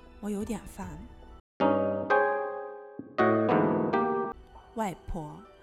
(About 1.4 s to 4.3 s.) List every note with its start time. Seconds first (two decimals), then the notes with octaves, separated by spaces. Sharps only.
1.60 G2 C#4 D#4
2.10 G#4 C5 C#5 G5 G#5
3.18 A2 F#4 D#5
3.49 D2 G#2 E3 A#3 B3
3.93 A#3 G4